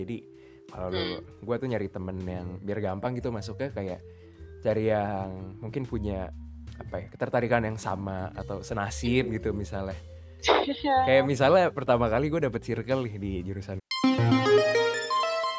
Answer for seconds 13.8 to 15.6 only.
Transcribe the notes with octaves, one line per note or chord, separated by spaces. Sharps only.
C6
C4
A#2
C4
G#4
D#5
A#4
A6
C6
E5
C6